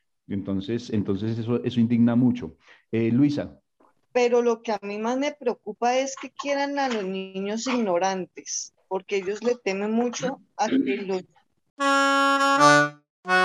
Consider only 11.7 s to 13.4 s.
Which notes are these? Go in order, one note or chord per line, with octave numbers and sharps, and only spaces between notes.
C#4
C#4
D3 D4
F#3 F#4